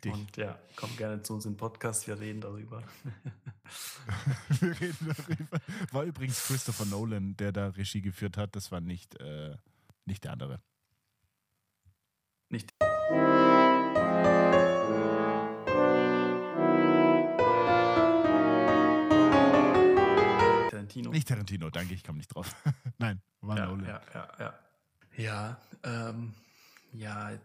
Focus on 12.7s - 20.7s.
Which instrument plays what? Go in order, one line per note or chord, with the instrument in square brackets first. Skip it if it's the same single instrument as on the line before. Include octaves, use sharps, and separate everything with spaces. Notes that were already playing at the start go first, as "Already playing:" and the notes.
[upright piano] D#5
[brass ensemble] D#3 G3 C4 E4
[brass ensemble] F3 G#3 C4 [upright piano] D#5
[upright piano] D5
C#5
[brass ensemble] A2 E3 G#3
[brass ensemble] B2 F#3 B3 D4 [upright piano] C5
[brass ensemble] D#3 F#3 B3 E4
[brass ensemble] A#2 F3 A#3 D4 [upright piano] B4
[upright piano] F4
E4
[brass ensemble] A#2 F#3 A#3 C#4 [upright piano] D#4
[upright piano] D#4
[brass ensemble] C3 F3 G#3 [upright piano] D#4
[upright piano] C#4
D4
F#4
[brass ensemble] A#2 G3 B3 E4 [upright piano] G4
[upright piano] G#4
A#4